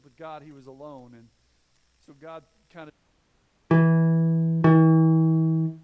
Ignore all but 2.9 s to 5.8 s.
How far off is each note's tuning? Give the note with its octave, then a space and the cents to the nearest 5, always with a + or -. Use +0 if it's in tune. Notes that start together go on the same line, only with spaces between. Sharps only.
E3 -10
E3 -40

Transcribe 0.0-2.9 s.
with God, he was alone. And so God kind